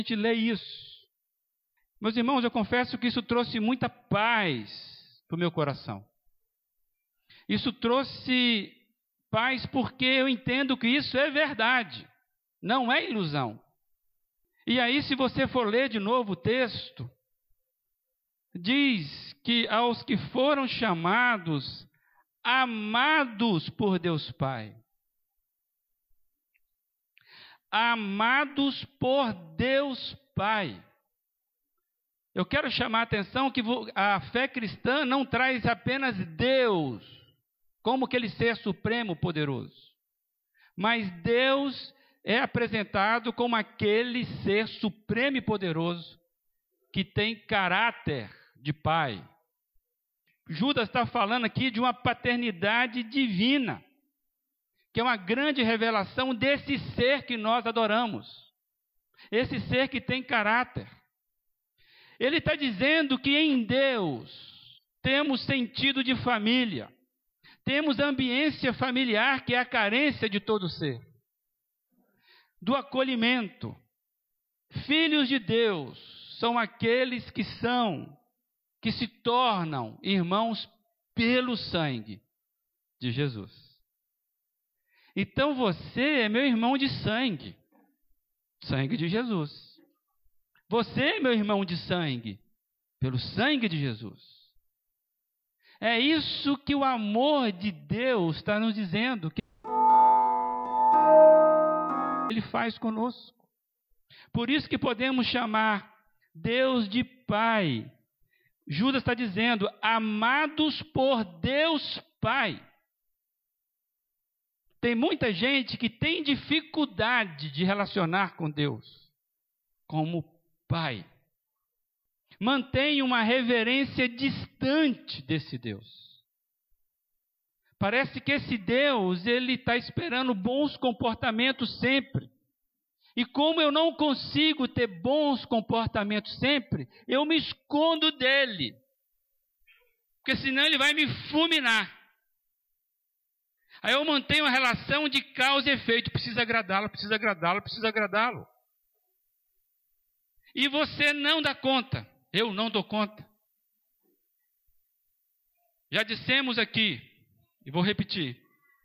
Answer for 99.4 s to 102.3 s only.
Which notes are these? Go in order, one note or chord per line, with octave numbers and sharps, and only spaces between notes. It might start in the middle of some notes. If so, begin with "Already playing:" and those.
B3 A4
G4 F5
A5
F3 D#4
C4 C#4